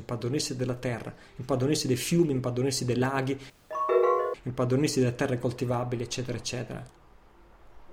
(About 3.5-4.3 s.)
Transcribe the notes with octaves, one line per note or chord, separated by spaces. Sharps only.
D#5 B5 C#6
F#4 G#4 A#4 B4 D#5 E5
G#4 B4 F5 F#5 C6 C#6
C5 D#5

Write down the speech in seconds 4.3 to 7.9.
impadronirsi delle terre coltivabili, eccetera, eccetera.